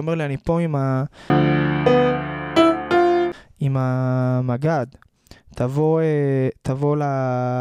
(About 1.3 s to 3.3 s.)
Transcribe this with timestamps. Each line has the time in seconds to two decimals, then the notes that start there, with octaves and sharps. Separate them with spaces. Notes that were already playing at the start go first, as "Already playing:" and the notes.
Already playing: D2 D3 F3
1.86 B3
2.56 E4
2.91 F4